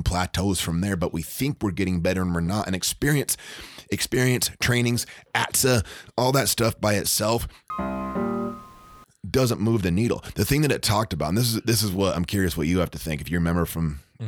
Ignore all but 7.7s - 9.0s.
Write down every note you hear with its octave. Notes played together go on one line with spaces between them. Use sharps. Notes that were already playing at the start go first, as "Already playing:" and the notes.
Already playing: C6 D#6
C2
A#2 G3